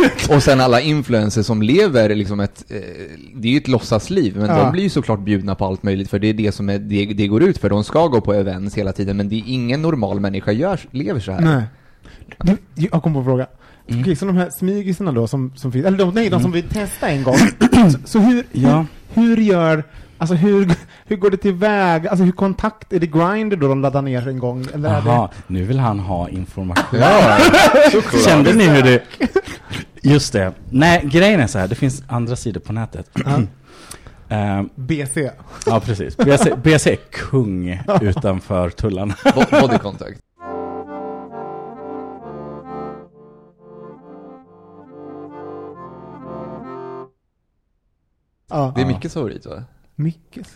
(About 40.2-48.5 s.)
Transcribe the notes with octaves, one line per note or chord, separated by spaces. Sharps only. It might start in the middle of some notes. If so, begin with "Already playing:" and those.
F2 D3 G3 F4
F2 D3 G3 D4
F2 D3 G3 A#3
A#3
F2 D3 G3 C4
D4
C4
D2 D3 F3 A#3
D2 D3 F3 C4
D2 D3 F3
D2 D3 F3
F4
D4
G2 D3 F3 C4
C4
C4
G2 D3 F3
D4
G2 D3 F3 C4
C4
G2 D3 F3 D4
D2 C3 F3 F4
D4
D2 C3 F3 C4
C4
A#3
C3 F3 C4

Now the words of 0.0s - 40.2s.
Och sen alla influencers som lever liksom ett, eh, det är ju ett låtsasliv, men Ja. de blir ju såklart bjudna på allt möjligt, för det är det som är, det, det går ut för. De ska gå på events hela tiden, men det är ingen normal människa gör, lever så här. Nej. Du, jag kom på en fråga. Mm. Okej, så de här smygisarna då som, som finns, eller de, nej, de som vill testa en gång. så, så hur, Ja. hur, hur gör, alltså hur, hur går det tillväga? Alltså hur kontakt, är det Grindr då de laddar ner en gång? Eller är Jaha, nu vill han ha information. Ja, Kände ni hur det... Just det. Nej, grejen är så här, det finns andra sidor på nätet. Ehm, det BC? ja, precis. BC, BC är kung utanför tullarna. Bo- Body contact.